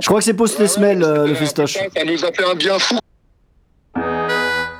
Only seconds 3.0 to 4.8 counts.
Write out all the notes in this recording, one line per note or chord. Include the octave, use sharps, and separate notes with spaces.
E2 E3 D#4 G#4
B4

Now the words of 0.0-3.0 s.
Je crois que c'est post les semelles, euh, le festoche. Ça nous a fait un bien fou,